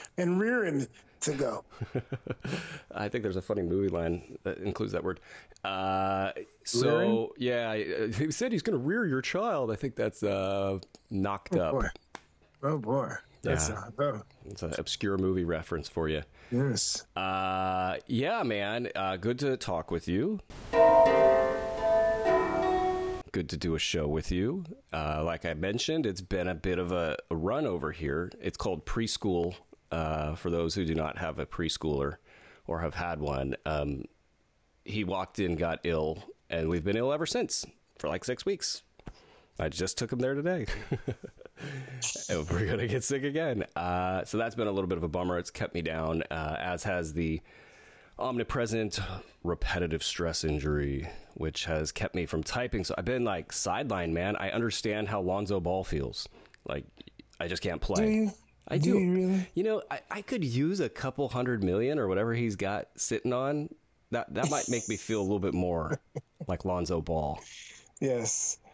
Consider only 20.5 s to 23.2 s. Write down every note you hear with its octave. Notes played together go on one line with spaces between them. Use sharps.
B3 C4 D#4 A#4 E5
G#3 A3 C4 C#4 G4
A3 B3 A4
E2 G2 B2 E4 F#4
F#4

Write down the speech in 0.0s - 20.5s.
and rearing to go. I think there's a funny movie line that includes that word. Uh, so yeah, he said he's going to rear your child. I think that's uh, knocked up. Boy. Oh boy. That's Yeah. uh, It's an obscure movie reference for you. yes. Uh, yeah, man. Uh, good to talk with you.